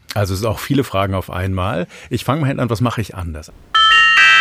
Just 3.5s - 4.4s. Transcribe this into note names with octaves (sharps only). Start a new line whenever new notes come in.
E6 A6 G7
A#6 F7
D#6 G6 G#6 B6 D7 E7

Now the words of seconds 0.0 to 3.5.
Also es sind auch viele Fragen auf einmal. Ich fange mal hinten an, was mache ich anders?